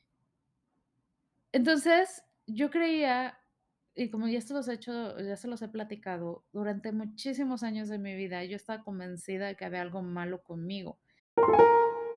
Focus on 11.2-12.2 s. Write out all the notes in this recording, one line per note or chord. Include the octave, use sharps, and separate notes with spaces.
A#4
C6
A4
G#5
A#4